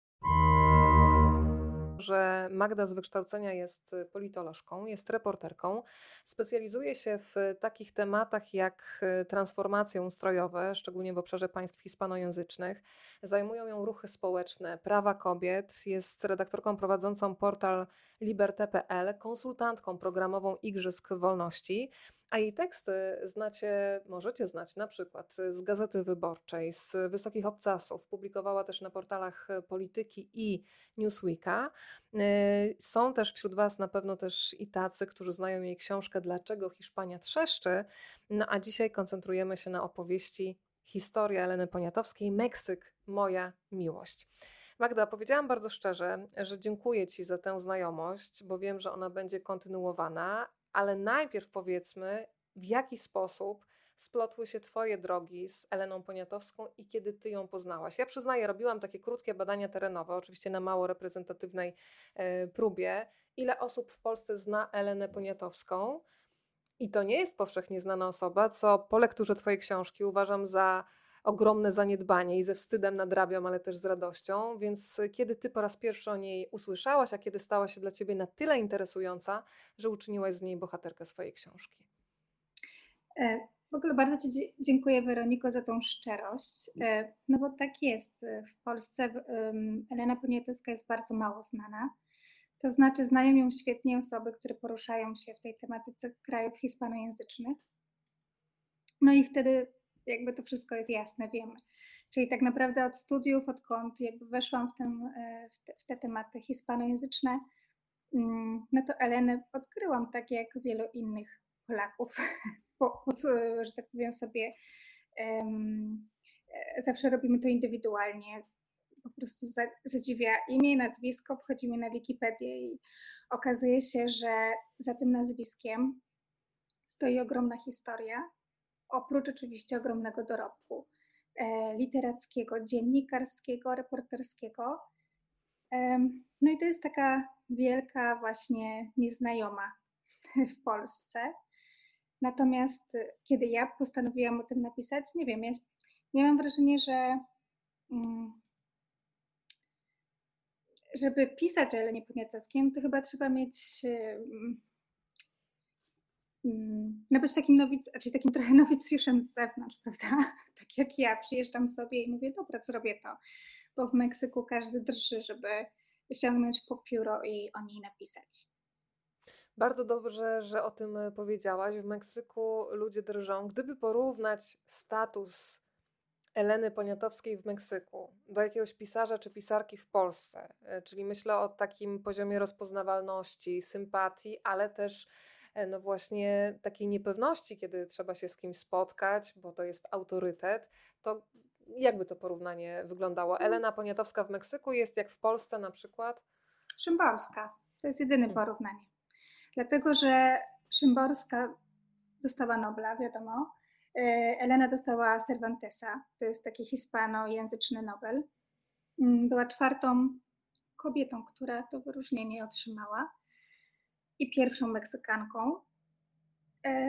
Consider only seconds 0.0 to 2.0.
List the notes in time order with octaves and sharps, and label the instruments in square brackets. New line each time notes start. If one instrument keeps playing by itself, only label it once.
[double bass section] D#2 D#3 [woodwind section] B5 C6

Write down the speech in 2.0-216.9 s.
że Magda z wykształcenia jest politolożką, jest reporterką, specjalizuje się w takich tematach jak e, transformacje ustrojowe, szczególnie w obszarze państw hispanojęzycznych. Zajmuje zajmują ją ruchy społeczne, prawa kobiet, jest redaktorką prowadzącą portal liberte.pl, konsultantką programową Igrzysk Wolności, a jej teksty znacie, możecie znać na przykład z Gazety Wyborczej, z Wysokich Obcasów, publikowała też na portalach Polityki i Newsweeka. Są też wśród Was na pewno też i tacy, którzy znają jej książkę Dlaczego Hiszpania trzeszczy, no a dzisiaj koncentrujemy się na opowieści Historia Eleny Poniatowskiej, Meksyk, moja miłość. Magda, powiedziałam bardzo szczerze, że dziękuję Ci za tę znajomość, bo wiem, że ona będzie kontynuowana, ale najpierw powiedzmy, w jaki sposób splotły się Twoje drogi z Eleną Poniatowską i kiedy Ty ją poznałaś. Ja przyznaję, robiłam takie krótkie badania terenowe, oczywiście na mało reprezentatywnej e, próbie. Ile osób w Polsce zna Elenę Poniatowską? I to nie jest powszechnie znana osoba, co po lekturze Twojej książki uważam za ogromne zaniedbanie i ze wstydem nadrabiam, ale też z radością. Więc kiedy Ty po raz pierwszy o niej usłyszałaś, a kiedy stała się dla Ciebie na tyle interesująca, że uczyniłaś z niej bohaterkę swojej książki? E, w ogóle bardzo Ci dziękuję, Weroniko, za tą szczerość. E, no bo tak jest. W Polsce Elena Poniatowska jest bardzo mało znana. To znaczy, znają ją świetnie osoby, które poruszają się w tej tematyce krajów hispanojęzycznych. No i wtedy jakby to wszystko jest jasne, wiemy. Czyli tak naprawdę od studiów, odkąd jakby weszłam w, ten, w, te, w te tematy hispanojęzyczne, mm, no to Elenę odkryłam tak jak wielu innych Polaków, po, po, że tak powiem sobie, um, zawsze robimy to indywidualnie, po prostu zadziwia imię, nazwisko, wchodzimy na Wikipedię i okazuje się, że za tym nazwiskiem stoi ogromna historia, oprócz oczywiście ogromnego dorobku e, literackiego, dziennikarskiego, reporterskiego. No i to jest taka wielka właśnie nieznajoma w Polsce. Natomiast kiedy ja postanowiłam o tym napisać, nie wiem, ja miałam wrażenie, że mm, żeby pisać o Elenie Poniatowskiej, to chyba trzeba mieć no być takim nowic, czyli takim trochę nowicjuszem z zewnątrz, prawda? Tak jak ja przyjeżdżam sobie i mówię, dobra, zrobię to, bo w Meksyku każdy drży, żeby sięgnąć po pióro i o niej napisać. Bardzo dobrze, że o tym powiedziałaś. W Meksyku ludzie drżą. Gdyby porównać status Eleny Poniatowskiej w Meksyku do jakiegoś pisarza czy pisarki w Polsce, e, czyli myślę o takim poziomie rozpoznawalności, sympatii, ale też e, no właśnie takiej niepewności, kiedy trzeba się z kimś spotkać, bo to jest autorytet, to jakby to porównanie wyglądało? Mm. Elena Poniatowska w Meksyku jest jak w Polsce na przykład? Szymborska. To jest jedyne Hmm. porównanie. Dlatego, że Szymborska dostała Nobla, wiadomo. E, Elena dostała Cervantesa, to jest taki hispanojęzyczny Nobel. Mm, Była czwartą kobietą, która to wyróżnienie otrzymała i pierwszą Meksykanką.